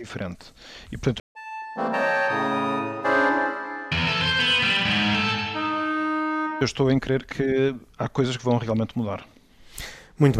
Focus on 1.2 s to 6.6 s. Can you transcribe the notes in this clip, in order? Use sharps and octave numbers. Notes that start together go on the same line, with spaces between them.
A5
E3 G3 A3 A#3 C4
C#5 D#5 G5 A5 A#5
A2 C#3 D#6
C#4 D4 E4 G#4 C5 D5
E2
A4
C5
B3
G3
G#2
A4
D#4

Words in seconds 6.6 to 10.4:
eu estou em crer que há coisas que vão realmente mudar. Muito